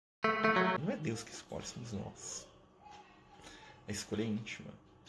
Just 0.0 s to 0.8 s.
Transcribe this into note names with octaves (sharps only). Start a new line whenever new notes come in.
A3
A3
F#3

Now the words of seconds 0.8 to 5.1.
Não é Deus que escolhe, somos nós. A escolha é íntima.